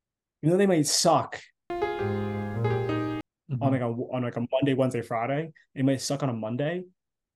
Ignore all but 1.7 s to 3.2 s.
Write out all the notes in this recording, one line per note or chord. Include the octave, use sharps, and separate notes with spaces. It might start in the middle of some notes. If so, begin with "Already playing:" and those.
Already playing: F4
G#4
G#2 G4
A#2
G#4
G4
D#4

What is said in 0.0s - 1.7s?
Even though they might suck